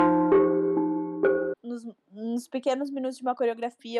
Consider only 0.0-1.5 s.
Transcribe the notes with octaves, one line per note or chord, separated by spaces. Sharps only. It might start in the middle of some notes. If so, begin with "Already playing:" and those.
Already playing: F3 D#4
G4 C5
D#4
G4 C5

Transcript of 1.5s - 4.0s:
nos, nos, pequenos minutos de uma coreografia,